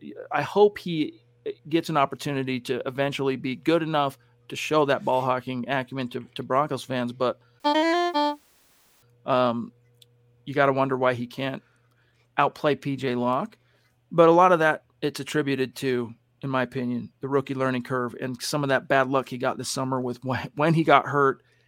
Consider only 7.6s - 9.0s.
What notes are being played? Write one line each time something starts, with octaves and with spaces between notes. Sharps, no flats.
D4
D#4
E4
F4
D4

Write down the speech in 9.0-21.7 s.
um, you got to wonder why he can't outplay PJ Locke. But a lot of that it's attributed to, in my opinion, the rookie learning curve and some of that bad luck he got this summer with when, he got hurt.